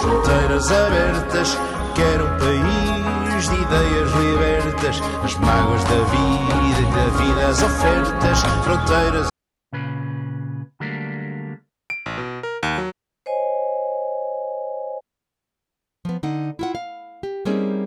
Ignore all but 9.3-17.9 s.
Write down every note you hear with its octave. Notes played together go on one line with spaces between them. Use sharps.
A#2 C#3 B4
D3 F#3 G3 A3 A#3 D4
D7
A1
B2
A#4
D#2
F#3
C5 C#5 D#5 G#5
F3 B3
D3 D#4 F#5
E4 F4 F#5
F5
G4
G3 A#3 C4 C#4 D#4 G#4